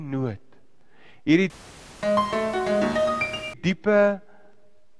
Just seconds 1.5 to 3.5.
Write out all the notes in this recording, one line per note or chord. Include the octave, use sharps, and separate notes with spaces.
G#3
C6
A3
F#4
G#3
D#2
D#5
D#6
D7
F7